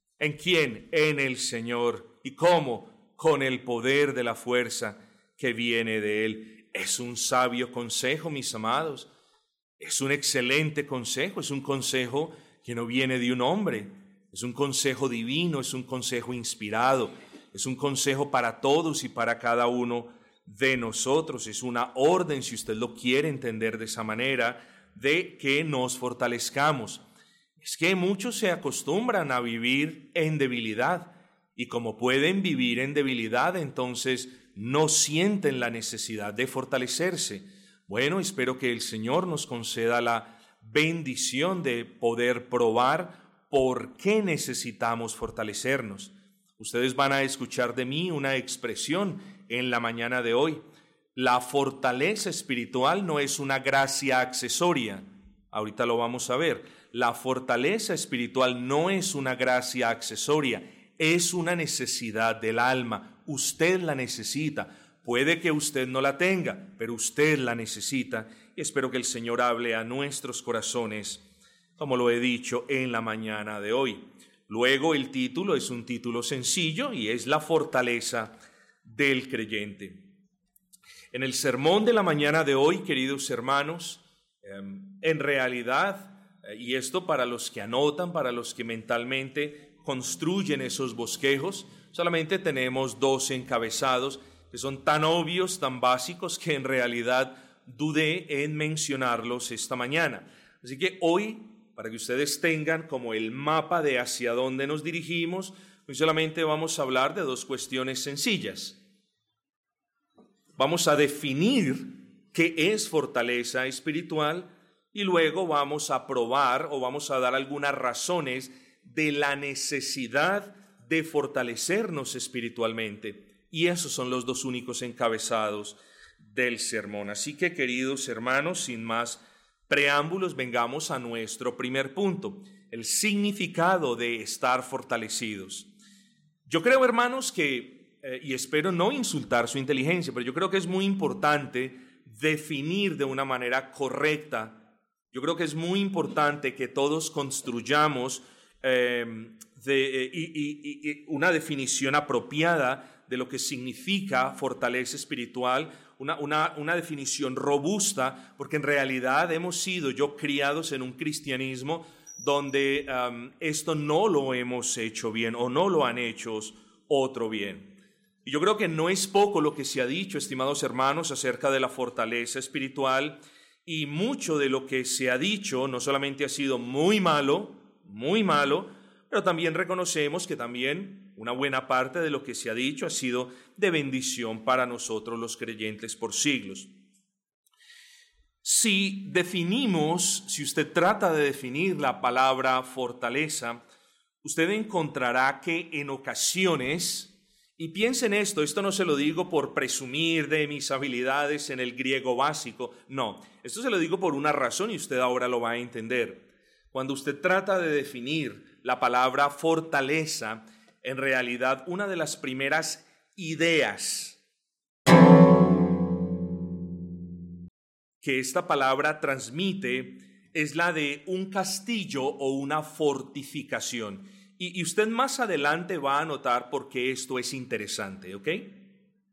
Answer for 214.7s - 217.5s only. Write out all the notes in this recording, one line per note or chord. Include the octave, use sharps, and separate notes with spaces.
F2 D3 E3 F#3 E5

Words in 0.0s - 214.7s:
¿En quién? En el Señor. ¿Y cómo? Con el poder de la fuerza que viene de Él. Es un sabio consejo, mis amados. Es un excelente consejo, es un consejo que no viene de un hombre, es un consejo divino, es un consejo inspirado, es un consejo para todos y para cada uno de nosotros. Es una orden, si usted lo quiere entender de esa manera, de que nos fortalezcamos. Es que muchos se acostumbran a vivir en debilidad y como pueden vivir en debilidad, entonces no sienten la necesidad de fortalecerse. Bueno, espero que el Señor nos conceda la bendición de poder probar por qué necesitamos fortalecernos. Ustedes van a escuchar de mí una expresión en la mañana de hoy. La fortaleza espiritual no es una gracia accesoria. Ahorita lo vamos a ver. La fortaleza espiritual no es una gracia accesoria, es una necesidad del alma. Usted la necesita. Puede que usted no la tenga, pero usted la necesita. Y espero que el Señor hable a nuestros corazones como lo he dicho en la mañana de hoy. Luego el título es un título sencillo y es la fortaleza del creyente. En el sermón de la mañana de hoy, queridos hermanos, em, en realidad, eh, y esto para los que anotan, para los que mentalmente construyen esos bosquejos, solamente tenemos dos encabezados que son tan obvios, tan básicos, que en realidad dudé en mencionarlos esta mañana. Así que hoy para que ustedes tengan como el mapa de hacia dónde nos dirigimos, hoy solamente vamos a hablar de dos cuestiones sencillas. Vamos a definir qué es fortaleza espiritual y luego vamos a probar o vamos a dar algunas razones de la necesidad de fortalecernos espiritualmente. Y esos son los dos únicos encabezados del sermón. Así que, queridos hermanos, sin más preámbulos, vengamos a nuestro primer punto, el significado de estar fortalecidos. Yo creo, hermanos, que, eh, y espero no insultar su inteligencia, pero yo creo que es muy importante definir de una manera correcta. Yo creo que es muy importante que todos construyamos eh, de, eh, y, una definición apropiada de lo que significa fortaleza espiritual, una, una, una, definición robusta, porque en realidad hemos sido yo criados en un cristianismo donde esto no lo hemos hecho bien o no lo han hecho otro bien. Y yo creo que no es poco lo que se ha dicho, estimados hermanos, acerca de la fortaleza espiritual, y mucho de lo que se ha dicho no solamente ha sido muy malo, muy malo, pero también reconocemos que también una buena parte de lo que se ha dicho ha sido de bendición para nosotros los creyentes por siglos. Si definimos, si usted trata de definir la palabra fortaleza, usted encontrará que en ocasiones, y piensen esto, esto no se lo digo por presumir de mis habilidades en el griego básico, no, esto se lo digo por una razón y usted ahora lo va a entender. Cuando usted trata de definir la palabra fortaleza, en realidad una de las primeras ideas